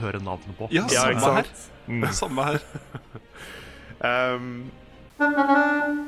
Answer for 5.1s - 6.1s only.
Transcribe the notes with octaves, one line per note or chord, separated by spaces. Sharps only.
D4
C#4
C#4
D4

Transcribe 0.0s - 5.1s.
høre navnet på. Ja, Ja, ikke samme her. Mm. Samme her. Um,